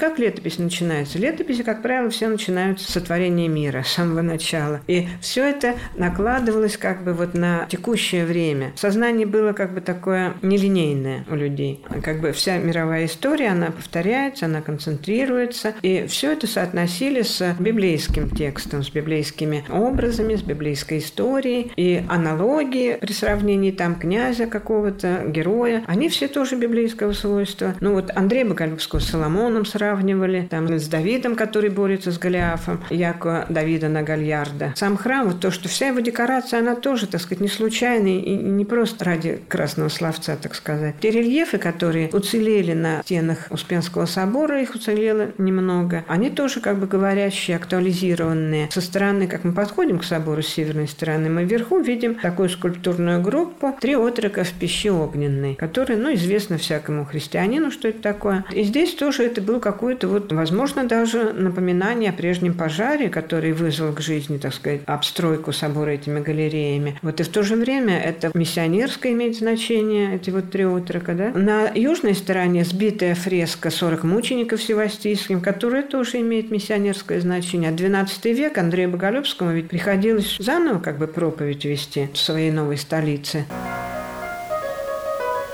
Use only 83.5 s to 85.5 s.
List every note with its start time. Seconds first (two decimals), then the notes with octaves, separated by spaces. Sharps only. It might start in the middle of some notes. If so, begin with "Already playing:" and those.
Already playing: B1 B2 F#3
83.65 F5
83.94 D#5
84.22 F5
84.50 D#5
84.62 C#5
84.69 D#5
84.88 C#5
85.06 D#5
85.20 B4
85.35 C#5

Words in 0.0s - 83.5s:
как летопись начинается? Летописи, как правило, все начинаются с сотворения мира, с самого начала. И все это накладывалось как бы вот на текущее время. Сознание было как бы такое нелинейное у людей. Как бы вся мировая история, она повторяется, она концентрируется. И все это соотносили с библейским текстом, с библейскими образами, с библейской историей. И аналогии при сравнении там князя какого-то, героя, они все тоже библейского свойства. Ну вот Андрея Боголюбского с Соломоном сравнивали, там с Давидом, который борется с Голиафом, Яко Давида на Гальярда. Сам храм, вот то, что вся его декорация, она тоже, так сказать, не случайная и не просто ради красного словца, так сказать. Те рельефы, которые уцелели на стенах Успенского собора, их уцелело немного, они они тоже как бы говорящие, актуализированные. Со стороны, как мы подходим к собору с северной стороны, мы вверху видим такую скульптурную группу «Три отрока в пище огненной», которая, ну, известно всякому христианину, что это такое. И здесь тоже это было какое-то вот, возможно, даже напоминание о прежнем пожаре, который вызвал к жизни, так сказать, обстройку собора этими галереями. Вот и в то же время это миссионерское имеет значение, эти вот три отрока, да. На южной стороне сбитая фреска «40 мучеников Севастийским», которая тоже имеет миссионерское значение. А 12 век Андрею Боголюбскому ведь приходилось заново как бы проповедь вести в своей новой столице.